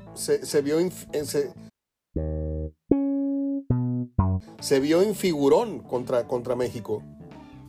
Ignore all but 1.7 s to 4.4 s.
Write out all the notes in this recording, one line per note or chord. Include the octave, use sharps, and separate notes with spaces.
D#2
C#4
B2
F#2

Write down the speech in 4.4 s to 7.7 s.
se, vio en figurón contra, contra México.